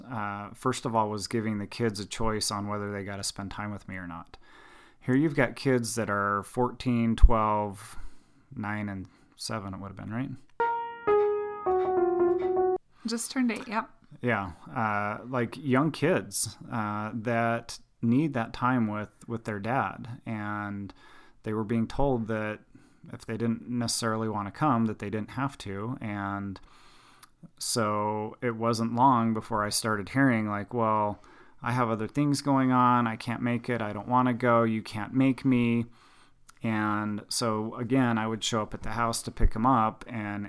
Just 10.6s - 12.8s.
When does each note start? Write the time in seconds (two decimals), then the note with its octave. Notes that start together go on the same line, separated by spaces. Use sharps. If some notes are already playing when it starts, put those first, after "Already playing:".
Already playing: A#4
11.07 G#4
11.66 F#4
11.85 F#4
11.97 F4
12.19 F4
12.27 F#4
12.42 F#4
12.56 F#4